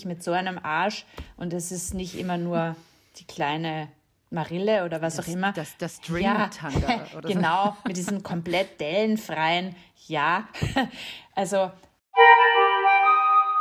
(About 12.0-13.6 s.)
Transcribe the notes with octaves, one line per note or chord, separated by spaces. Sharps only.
A#4 G5 B5
A5 B5
G4
G5
D#6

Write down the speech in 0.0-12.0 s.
mit so einem Arsch und es ist nicht immer nur die kleine Marille oder was das, auch immer. Das, das String-Tanga ja, oder Genau, mit diesem komplett dellenfreien, ja. Also,